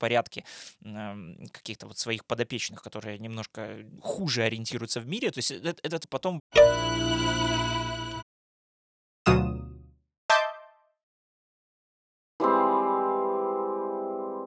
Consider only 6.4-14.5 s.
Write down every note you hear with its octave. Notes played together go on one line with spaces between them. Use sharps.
A#1 E4 A#4 D5 F#6
D2 B2 F#3 F4 D#6 E7
D#5 E5 A5 C6 D6 G6
E3 G3 G#3 C4